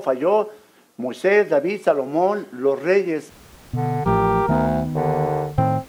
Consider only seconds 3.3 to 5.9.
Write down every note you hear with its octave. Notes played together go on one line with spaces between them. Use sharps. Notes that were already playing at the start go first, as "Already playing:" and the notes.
B2 D3
A1 A2 F3 G4 A#4
D2 D#3 B3
D#2 D3
A2 D#3 C4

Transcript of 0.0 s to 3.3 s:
falló, Moisés, David, Salomón, los reyes